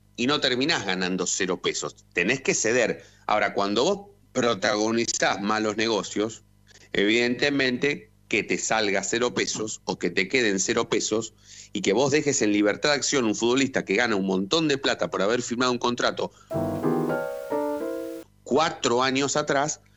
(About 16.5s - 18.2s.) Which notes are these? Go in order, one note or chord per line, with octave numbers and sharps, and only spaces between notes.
G1 D#3 E4 E5
D#3 E3 B3 F4 G4 G#4
B4 C#5 D#5 G5 A5 F6
D4 A4 A#5
E4 A#4 C5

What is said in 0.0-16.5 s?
y no terminás ganando cero pesos. Tenés que ceder. Ahora, cuando vos protagonizás malos negocios, evidentemente que te salga cero pesos o que te queden cero pesos y que vos dejes en libertad de acción un futbolista que gana un montón de plata por haber firmado un contrato